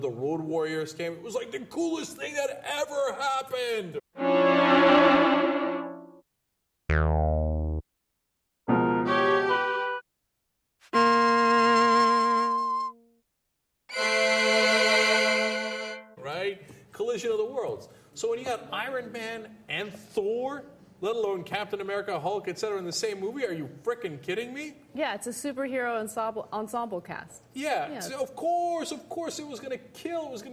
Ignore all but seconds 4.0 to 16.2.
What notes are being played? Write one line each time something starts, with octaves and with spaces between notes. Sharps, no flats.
F3 C#4 D4 E4
D#2
C#2 B2 F3 A#4
G4 C#5
B4
A#3 C6
A3 C5 E5 F#6 C7 D7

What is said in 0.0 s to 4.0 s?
the Road Warriors came, it was like the coolest thing that ever happened,